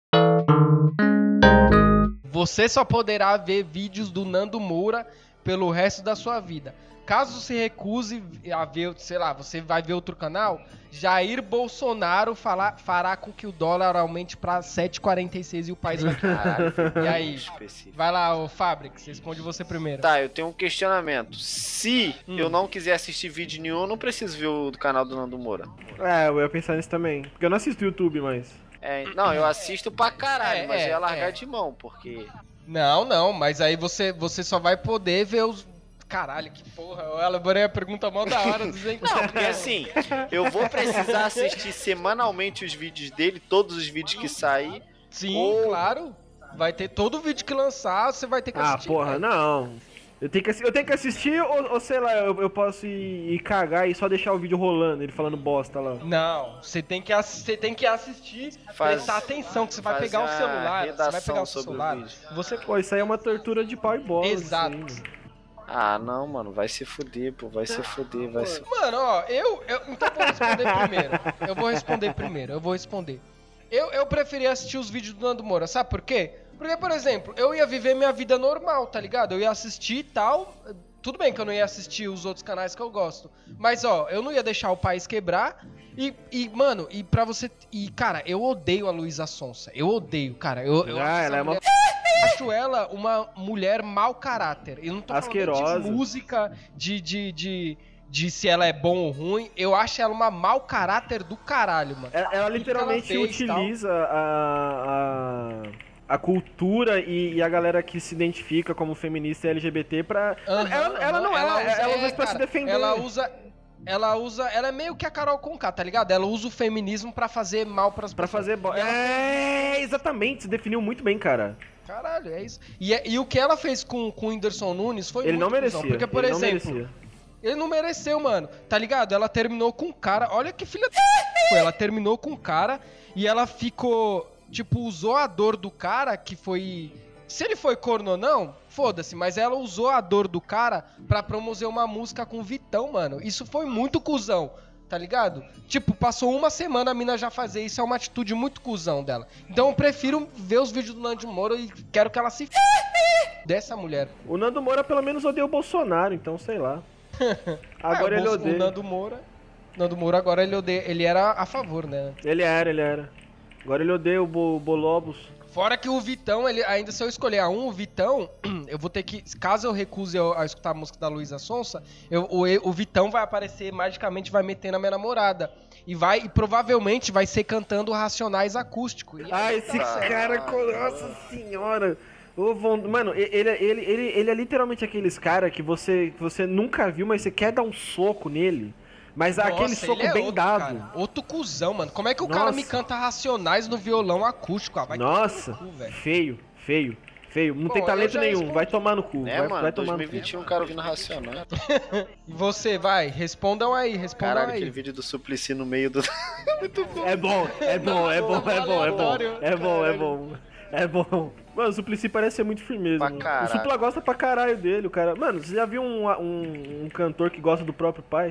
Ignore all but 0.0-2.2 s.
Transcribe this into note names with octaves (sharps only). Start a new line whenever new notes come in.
E3 A4 D5 F5
D3 D#3
G#3 C#4
C2 G#3 C5 G5 A#5 G6
G#1 G#3 D#6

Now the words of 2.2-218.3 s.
Você só poderá ver vídeos do Nando Moura pelo resto da sua vida. Caso se recuse a ver, sei lá, você vai ver outro canal, Jair Bolsonaro falar, fará com que o dólar aumente pra 7,46 e o país vai Caralho, E aí? específico. Vai lá, ô Fabrix, responde você primeiro. Tá, eu tenho um questionamento. Se Hum. eu não quiser assistir vídeo nenhum, eu não preciso ver o do canal do Nando Moura. É, eu ia pensar nisso também. Porque eu não assisto YouTube, mas. É, não, eu assisto pra caralho, É, mas é, é, largar é. de mão, porque. Não, não, mas aí você, você só vai poder ver os. Caralho, que porra. Eu elaborei a pergunta mó da hora dos Não, porque assim, eu vou precisar assistir semanalmente os vídeos dele, todos os vídeos que sair. Sim, Ou- claro. Vai ter todo vídeo que lançar, você vai ter que Ah, assistir. porra, velho. não. Eu tenho que, eu tenho que assistir ou, ou sei lá, eu, eu posso ir, ir cagar e só deixar o vídeo rolando, ele falando bosta lá. Não, você tem que, você tem que assistir, Faz- prestar atenção, que você vai pegar o celular, você vai pegar o o celular. vídeo. Você Pô, isso aí é uma tortura de pau e bola. Exato. mano. Ah, não, mano, vai se fuder, pô, vai se fuder, vai se. Mano, ó, eu, eu. Então eu vou responder primeiro. Eu vou responder primeiro, eu vou responder. Eu, eu preferia assistir os vídeos do Nando Moura, sabe por quê? Porque, por exemplo, eu ia viver minha vida normal, tá ligado? Eu ia assistir e tal. Tudo bem que eu não ia assistir os outros canais que eu gosto. Mas, ó, eu não ia deixar o país quebrar. E, e mano, e pra você. E, cara, eu odeio a Luísa Sonsa. Eu odeio, cara. Eu, eu Ah, acho ela é uma- mulher- acho ela uma mulher mau caráter. Eu não tô falando Asquerosa. de música, de, de, de, de se ela é bom ou ruim. Eu acho ela uma mau caráter do caralho, mano. Ela, ela literalmente ela fez, utiliza a, a, a cultura e, e a galera que se identifica como feminista e LGBT pra. Aham, ela, ela não é, ela usa, é, isso pra se cara, defender. Ela usa. Ela usa. Ela é meio que a Carol Conká, tá ligado? Ela usa o feminismo pra fazer mal pras Pra pessoas. fazer. Bo... Ela- É, exatamente, se definiu muito bem, cara. Caralho, é isso. E, é- e o que ela fez com, com o Whindersson Nunes foi Ele muito não merecia. Porque, por ele não exemplo, merecia. ele não mereceu, mano. Tá ligado? Ela terminou com o cara. Olha que filha da. Ela terminou com o cara e ela ficou. Tipo, usou a dor do cara que foi. Se ele foi corno ou não, foda-se, mas ela usou a dor do cara pra promover uma música com o Vitão, mano. Isso foi muito cuzão, tá ligado? Tipo, passou uma semana a mina já fazer isso, é uma atitude muito cuzão dela. Então eu prefiro ver os vídeos do Nando Moura e quero que ela se f... dessa mulher. O Nando Moura pelo menos odeia o Bolsonaro, então sei lá. Agora É, ele odeia. O Nando Moura. Nando Moura agora ele odeia. Ele era a favor, né? Ele era, ele era. Agora ele odeia o Bo Bolobos. Fora que o Vitão, ele ainda se eu escolher a um, o Vitão, eu vou ter que. Caso eu recuse a, a escutar a música da Luísa Sonsa, eu- o, o Vitão vai aparecer magicamente, vai meter na minha namorada. E vai, e provavelmente vai ser cantando Racionais acústico. E Ah, esse tá cara, nossa senhora. Ô, Von- Mano, ele, ele, ele, ele é literalmente aqueles cara que você, que você nunca viu, mas você quer dar um soco nele. Mas Nossa, aquele ele soco é bem outro, dado. cara. Outro cuzão, mano. Como é que o cara Nossa. me canta Racionais no violão acústico? Ah, vai Nossa, no cu, feio, feio, feio. Não Bom, tem talento nenhum, respondi. vai tomar no cu. Né, vai, mano? vai tomar no 2021 o cara ouvindo Racional. E você, vai, respondam aí, respondam Caralho, aí. aquele vídeo do Suplicy no meio do. Muito bom. É bom, é bom, é bom, é bom, é bom. É bom, é bom. É bom. Mano, o Suplicy parece ser muito firmeza. Pra mano. caralho. O Supla gosta pra caralho dele, o cara. Mano, você já viu um, um, um cantor que gosta do próprio pai?